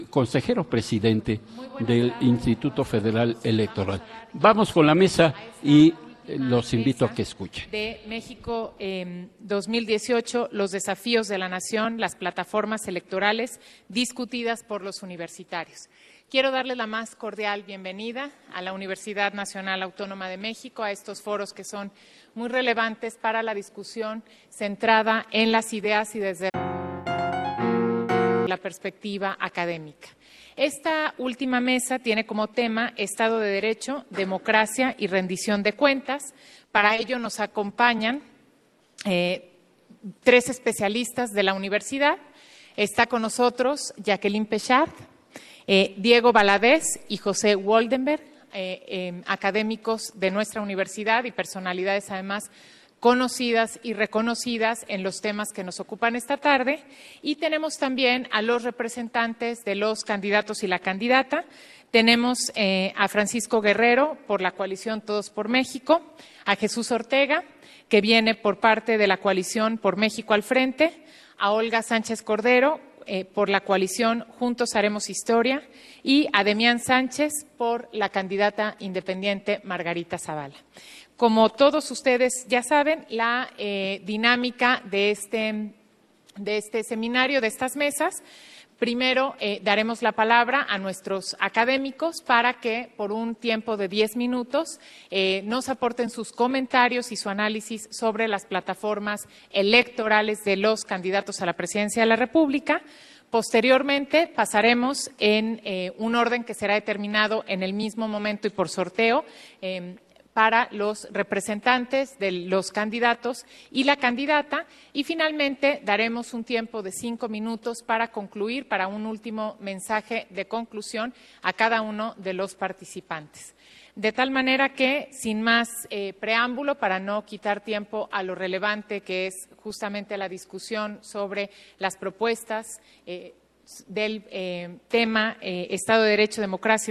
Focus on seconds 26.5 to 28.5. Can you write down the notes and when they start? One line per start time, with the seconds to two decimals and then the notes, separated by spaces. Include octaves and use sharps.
26.54 F#2 C#3 F3 F#5
27.06 F#2 C#3 F3 F5
27.18 F5
27.33 F#5
27.44 G#5
27.58 A#2 F#3 A#3
28.09 A#2 F#3 A#3 F#5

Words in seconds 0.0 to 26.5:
consejero presidente del Instituto Federal Electoral. Vamos con la mesa y los invito a que escuchen. De México 2018, los desafíos de la nación, las plataformas electorales discutidas por los universitarios. Quiero darle la más cordial bienvenida a la Universidad Nacional Autónoma de México, a estos foros que son muy relevantes para la discusión centrada en las ideas y desde